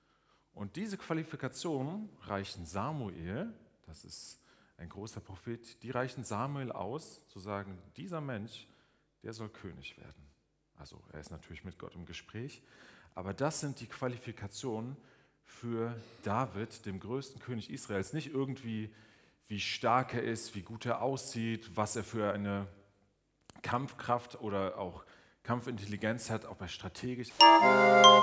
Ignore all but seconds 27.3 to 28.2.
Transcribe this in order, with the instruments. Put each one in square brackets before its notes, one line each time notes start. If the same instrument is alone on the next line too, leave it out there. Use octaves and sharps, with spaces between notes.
[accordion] E4 G#4 D5 [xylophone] A#5
[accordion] C3 G#3 F5
[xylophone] C6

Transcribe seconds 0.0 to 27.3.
Und diese Qualifikationen reichen Samuel, das ist ein großer Prophet, die reichen Samuel aus, zu sagen, dieser Mensch, der soll König werden. Also er ist natürlich mit Gott im Gespräch, aber das sind die Qualifikationen für David, dem größten König Israels. Nicht irgendwie wie stark er ist, wie gut er aussieht, was er für eine Kampfkraft oder auch Kampfintelligenz hat, ob er strategisch